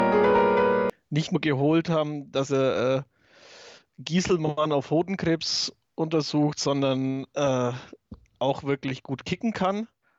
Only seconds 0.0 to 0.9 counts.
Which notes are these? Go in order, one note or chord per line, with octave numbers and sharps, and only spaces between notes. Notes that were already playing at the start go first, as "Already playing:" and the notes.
Already playing: A#2 G3 B3 A#4 C#5 D#5
G#4
B4
A#4
B4